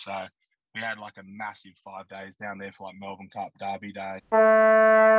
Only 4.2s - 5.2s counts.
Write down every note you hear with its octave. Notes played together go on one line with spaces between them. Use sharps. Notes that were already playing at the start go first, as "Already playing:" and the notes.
A3